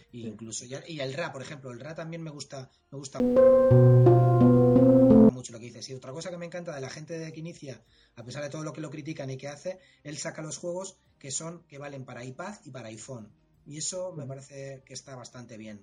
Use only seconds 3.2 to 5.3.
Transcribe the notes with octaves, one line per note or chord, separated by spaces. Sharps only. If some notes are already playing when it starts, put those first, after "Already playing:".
Already playing: B3
C5
B2
F4
B3
C4
A3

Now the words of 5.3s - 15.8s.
mucho lo que dices. Y otra cosa que me encanta de la gente de que inicia, a pesar de todo lo que lo critican y que hace, él saca los juegos que son, que valen para iPad y para iPhone. Y eso me parece que está bastante bien.